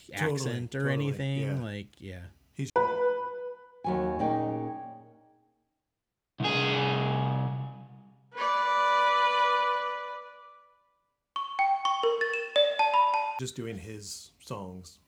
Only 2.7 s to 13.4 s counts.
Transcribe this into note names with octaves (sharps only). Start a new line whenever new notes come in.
B4
D#2 F#3 G#5
A#2 C#4 D#4 G#4 G5
C2 G#4
B4 D5
C#6
G5
C#6
A#4
A6
E7
D5
A5
B5
A5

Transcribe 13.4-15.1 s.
just doing his songs